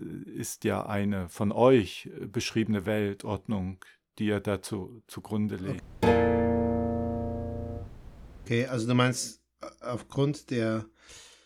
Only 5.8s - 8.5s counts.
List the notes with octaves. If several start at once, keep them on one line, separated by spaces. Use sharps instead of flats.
F2 A#2 A#3 E4 A4 G#5